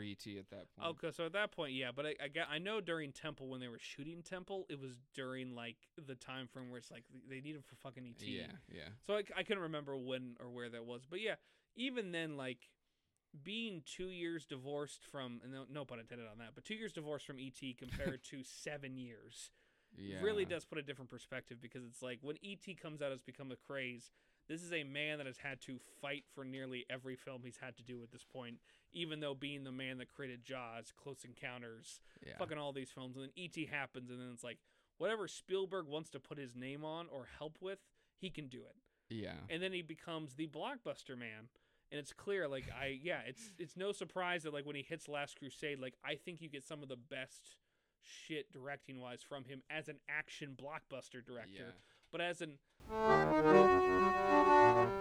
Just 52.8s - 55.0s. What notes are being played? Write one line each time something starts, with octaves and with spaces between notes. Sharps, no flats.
A3
D#2 G4
D#3
D#4
D#3
D#4
G3 F#4
F#2
F#2
G3
G3
D4
D4
A#2
G3